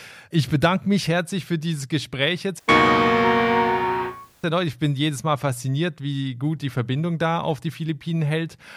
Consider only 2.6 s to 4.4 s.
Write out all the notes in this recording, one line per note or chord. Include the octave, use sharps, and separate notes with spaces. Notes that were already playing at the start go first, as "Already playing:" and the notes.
C#2 F#2 B2 A#3 D#4 C#6
F#4 A#5